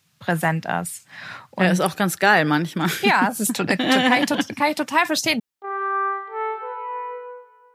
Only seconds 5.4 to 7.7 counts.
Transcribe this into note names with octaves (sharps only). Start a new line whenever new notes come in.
G4
A4
B4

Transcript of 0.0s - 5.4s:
präsent ist. Und ja, ist auch ganz geil manchmal. Ja, es ist kann, ich, kann ich total verstehen.